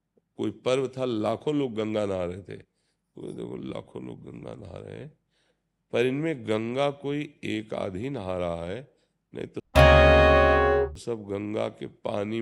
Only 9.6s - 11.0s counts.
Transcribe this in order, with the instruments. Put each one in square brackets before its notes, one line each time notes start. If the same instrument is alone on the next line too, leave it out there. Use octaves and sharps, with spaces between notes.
[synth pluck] D2 [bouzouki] C#3 A#3 G#4 [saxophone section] C4 F#4 C#5 [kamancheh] D#5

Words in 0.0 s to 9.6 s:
कोई पर्व था, लाखों लोग गंगा नहा रहे थे। तो देखो, लाखों लोग गंगा नहा रहे हैं, पर इनमें गंगा कोई एक आधी नहा रहा है, नहीं तो